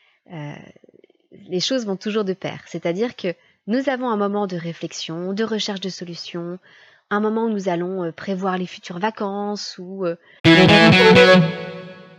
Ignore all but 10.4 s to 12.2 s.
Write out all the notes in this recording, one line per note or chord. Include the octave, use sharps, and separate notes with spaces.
E3 E4
F#3
E3 G#3
A3
F#3
B4
A4
F#3 B4
C#5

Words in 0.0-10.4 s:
euh, les choses vont toujours de pair. C'est-à-dire que nous avons un moment de réflexion, de recherche de solutions, un moment où nous allons euh, prévoir les futures vacances ou euh,